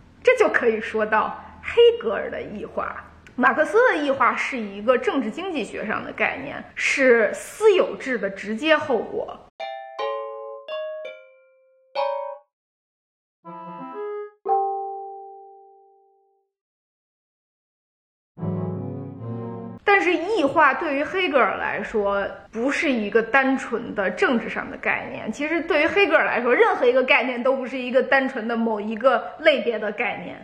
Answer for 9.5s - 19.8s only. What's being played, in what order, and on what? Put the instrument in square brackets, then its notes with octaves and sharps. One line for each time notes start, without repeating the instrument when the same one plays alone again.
[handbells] E5 G5 D7
A4 C#5 G#5 C6
D#5 C#6
C5 D7
C#5 D5 G#5 A#5 B5 C#6
[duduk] F3 [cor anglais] E4
[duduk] F3
C4
G#4
[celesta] G4 A4 G5
[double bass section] G#2 D3 E3 F#3
C#3 B3
A#2 F#3 A#3 C4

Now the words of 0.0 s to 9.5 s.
这就可以说到。黑格尔的异化，马克思的异化是一个政治经济学上的概念，是私有制的直接后果。